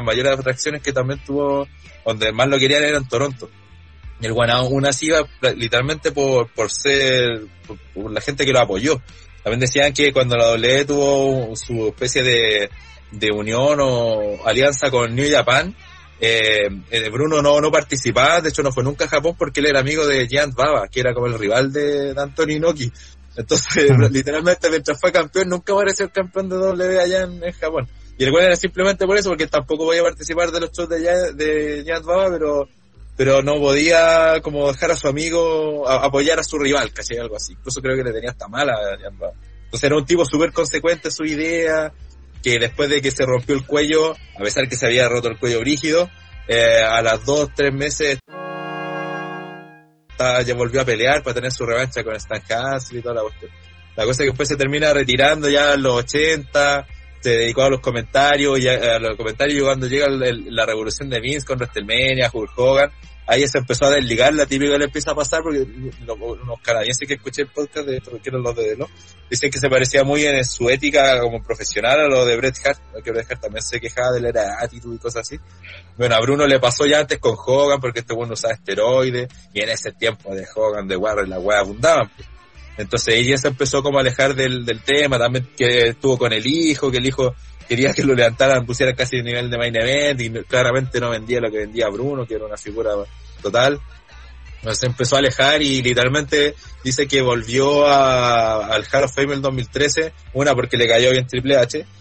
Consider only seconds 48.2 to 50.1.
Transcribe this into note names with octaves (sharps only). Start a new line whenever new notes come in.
D#3 F#3 C#5 F5 G#5